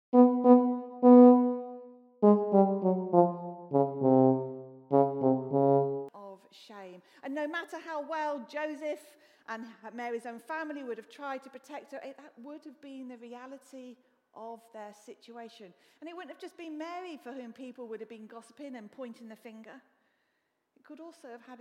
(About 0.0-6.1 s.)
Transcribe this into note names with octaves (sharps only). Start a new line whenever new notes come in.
B3
B3
B3
G#3
G3
F#3
F3
C#3
C3
C#3
C3
C#3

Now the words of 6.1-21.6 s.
of shame. And no matter how well Joseph and Mary's own family would have tried to protect her, that would have been the reality of their situation. And it wouldn't have just been Mary for whom people would have been gossiping and pointing the finger. It could also have had